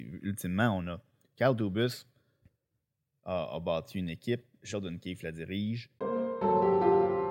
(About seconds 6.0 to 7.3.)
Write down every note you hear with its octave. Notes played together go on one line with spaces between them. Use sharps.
A#3 C5
F#3 A4
G4
F4 G4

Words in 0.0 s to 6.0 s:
ultimement, on a Carl Dubus a, a, bâti une équipe, Sheldon Keefe la dirige.